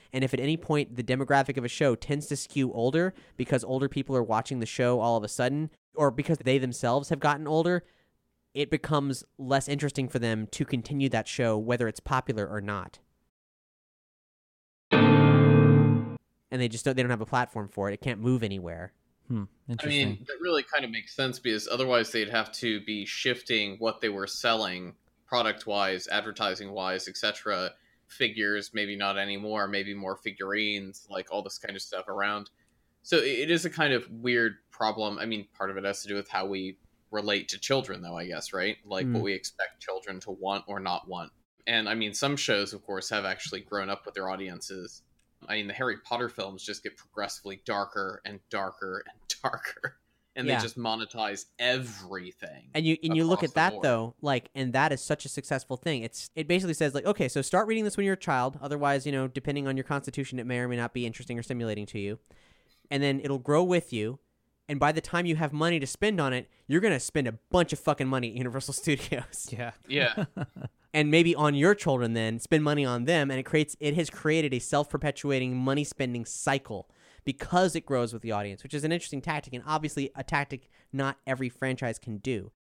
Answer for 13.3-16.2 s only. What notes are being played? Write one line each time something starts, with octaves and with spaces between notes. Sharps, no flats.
A2 D3 A#3 C4 D#4 A4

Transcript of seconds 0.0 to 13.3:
And if at any point the demographic of a show tends to skew older because older people are watching the show all of a sudden, or because they themselves have gotten older, it becomes less interesting for them to continue that show whether it's popular or not.